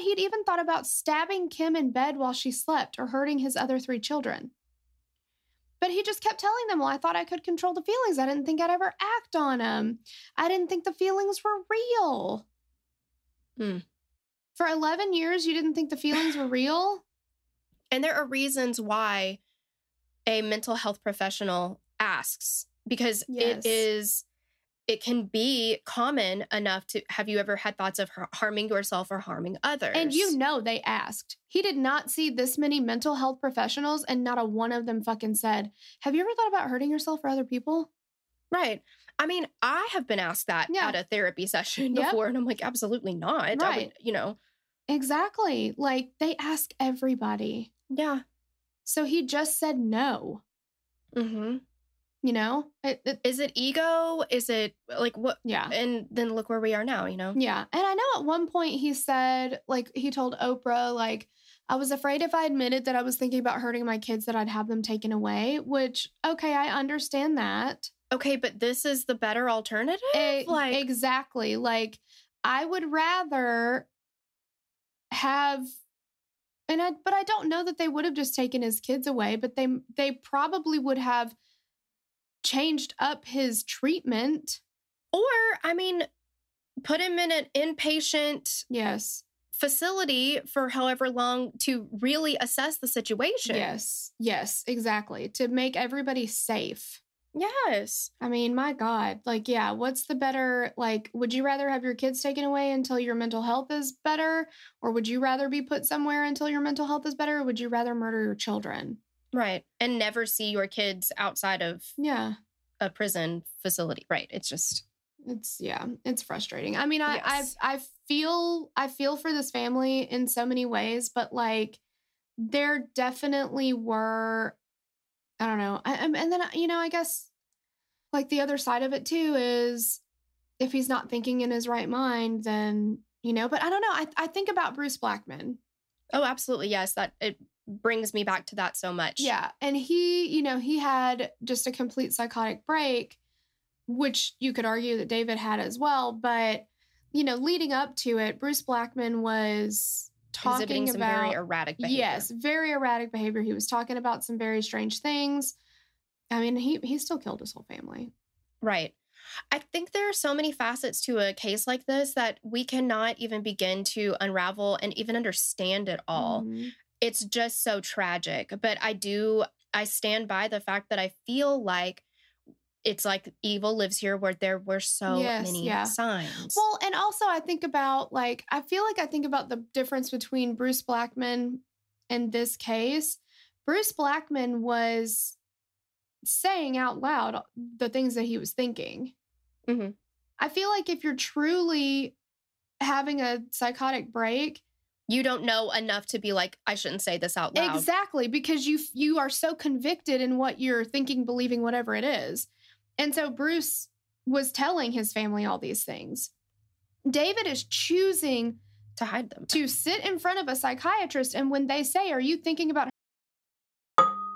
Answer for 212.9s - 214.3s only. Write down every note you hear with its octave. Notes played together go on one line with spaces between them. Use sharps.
D#6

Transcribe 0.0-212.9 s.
he'd even thought about stabbing Kim in bed while she slept or hurting his other three children. But he just kept telling them, Well, I thought I could control the feelings. I didn't think I'd ever act on them. I didn't think the feelings were real. Hmm. For 11 years, you didn't think the feelings were real? And there are reasons why a mental health professional asks because Yes. it is it can be common enough to have you ever had thoughts of harming yourself or harming others And you know, they asked. He did not see this many mental health professionals, and not a one of them fucking said, Have you ever thought about hurting yourself or other people? right i mean i have been asked that Yeah. at a therapy session Yep. before and i'm like absolutely not I Right. would, you know Exactly. Like they ask everybody. yeah So he just said no. hmm You know? It, it- is it ego is it like what yeah. and then look where we are now you know Yeah. And I know at one point he said, like, he told Oprah, like, I was afraid if I admitted that I was thinking about hurting my kids, that I'd have them taken away, which, okay, I understand that. okay but this is the better alternative E- like exactly. Like, I would rather have. And I, but I don't know that they would have just taken his kids away, but they they probably would have changed up his treatment. or i mean put him in an inpatient Yes. facility for however long to really assess the situation. Yes. Yes, exactly. To make everybody safe. Yes. I mean, my God. Like, yeah, what's the better? Like, would you rather have your kids taken away until your mental health is better? Or would you rather be put somewhere until your mental health is better? Or would you rather murder your children? Right. And never see your kids outside of Yeah. a prison facility. Right. It's just It's yeah, it's frustrating. I mean, I Yes. I I feel I feel for this family in so many ways, but like there definitely were I don't know. I, and then you know, I guess like the other side of it too is if he's not thinking in his right mind, then you know. But I don't know. I I think about Bruce Blackman. oh, absolutely. Yes. That it brings me back to that so much. Yeah. And he, you know, he had just a complete psychotic break, which you could argue that David had as well. But, you know, leading up to it, Bruce Blackman was talking Exhibiting some about very erratic behavior. Yes, very erratic behavior. He was talking about some very strange things. I mean, he he still killed his whole family. Right. I think there are so many facets to a case like this that we cannot even begin to unravel and even understand it all. Mhm. It's just so tragic. But I do, I stand by the fact that I feel like it's like evil lives here where there were so Yes, many yeah. signs. Well, and also I think about like I feel like I think about the difference between Bruce Blackman and this case. Bruce Blackman was saying out loud the things that he was thinking. Mhm. I feel like if you're truly having a psychotic break, you don't know enough to be like, I shouldn't say this out loud. Exactly, because you you are so convicted in what you're thinking, believing, whatever it is. And so Bruce was telling his family all these things. David is choosing To hide them. to sit in front of a psychiatrist and when they say, "Are you thinking about